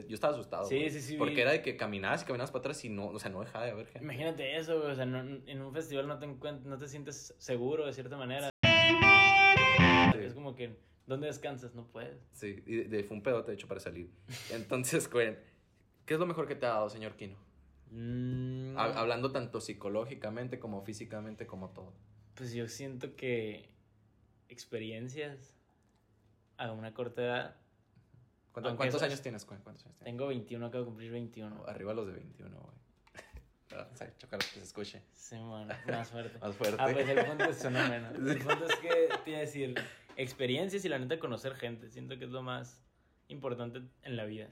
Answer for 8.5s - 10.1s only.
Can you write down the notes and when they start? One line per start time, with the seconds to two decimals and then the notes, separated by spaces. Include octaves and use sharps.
8.64 E4
9.03 G4
9.57 C5
9.79 F2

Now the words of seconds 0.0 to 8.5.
Yo estaba asustado. Sí, sí, sí, Porque vi. era de que caminabas y caminabas para atrás y no, o sea, no dejaba de haber gente. Imagínate eso, güey. O sea, no- en un festival no te, no te sientes seguro de cierta manera.